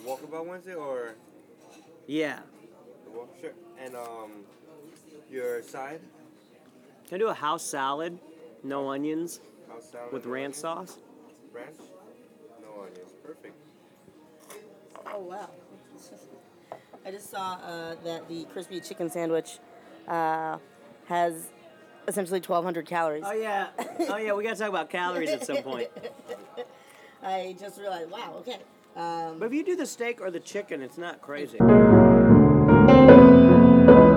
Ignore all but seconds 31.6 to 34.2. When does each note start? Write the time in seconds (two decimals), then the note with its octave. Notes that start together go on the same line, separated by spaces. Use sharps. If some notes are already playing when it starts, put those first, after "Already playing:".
Already playing: C2 A#2 F#3
31.68 G#3 G#4
31.88 C2 A#2 F#3 A#3
32.28 E1 D2 D3
32.68 E1 D2 D3 A#3 A#4
32.88 C4 C5
33.08 F#1 F2 C3 B3 B4
33.48 F#1 F2 C3
33.88 C#2 C#3 E3 G#3 B3 B4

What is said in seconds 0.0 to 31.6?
Walkabout Wednesday, or Yeah. the walk? Sure. And um, your side. Can I do a house salad? No onions House salad with no ranch onions? sauce. Ranch. No onions. Perfect. Oh wow! I just saw uh, that the crispy chicken sandwich uh, has essentially 1,200 calories. Oh yeah. Oh yeah. We gotta talk about calories at some point. I just realized. Wow. Okay. Um, But if you do the steak or the chicken, it's not crazy.